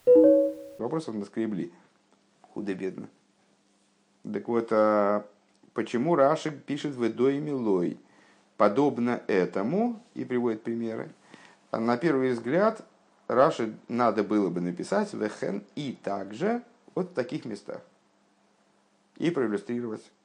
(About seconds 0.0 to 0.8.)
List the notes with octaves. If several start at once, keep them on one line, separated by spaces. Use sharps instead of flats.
B4
D#4
C#5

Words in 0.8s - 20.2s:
вопросов наскребли. Худо-бедно. Так вот, а почему Раши пишет в Эдой Милой? Подобно этому, и приводит примеры, на первый взгляд Раши надо было бы написать Вехен и также вот в таких местах. И проиллюстрировать